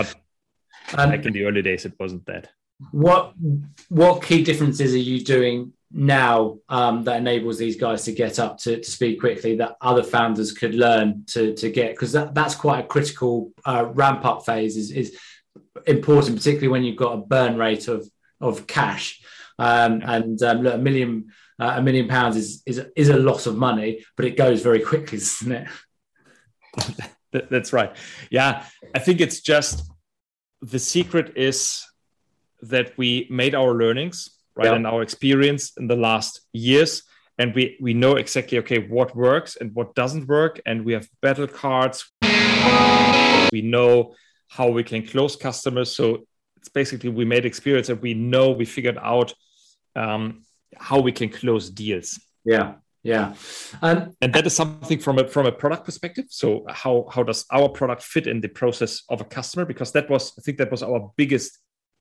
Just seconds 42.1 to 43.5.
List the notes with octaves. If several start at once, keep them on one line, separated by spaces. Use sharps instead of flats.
A#2 G#3
B3 G#4
C#4 E4
G2 A#4 C#5